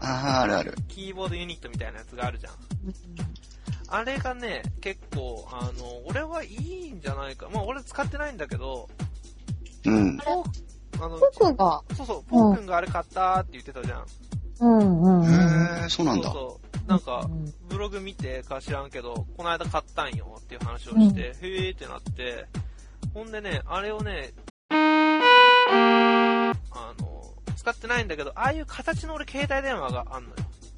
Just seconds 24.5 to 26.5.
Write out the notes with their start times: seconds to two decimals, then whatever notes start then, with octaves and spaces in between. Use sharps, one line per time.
24.71 D#4
25.22 B4
25.69 A#3 G4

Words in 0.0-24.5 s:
ああ、あるある。キーボードユニットみたいなやつがあるじゃん。あれがね、結構、あの、俺はいいんじゃないか。まあ俺使ってないんだけど、うん。ポーあの、僕が、そうそう、ポー君があれ買ったって言ってたじゃん。うんうんうん。へえ、そうなんだ。そうそう。なんかうん、ブログ見てか知らんけど、この間買ったんよっていう話をして、へーってなって、ほんでね、あれをね、